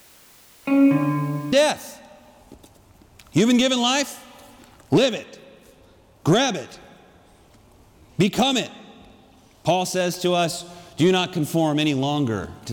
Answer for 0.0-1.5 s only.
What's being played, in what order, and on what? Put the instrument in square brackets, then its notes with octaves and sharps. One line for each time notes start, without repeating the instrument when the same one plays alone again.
[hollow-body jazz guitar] C#4
D3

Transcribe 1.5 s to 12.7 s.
death. You've been given life, live it, grab it, become it. Paul says to us, do not conform any longer to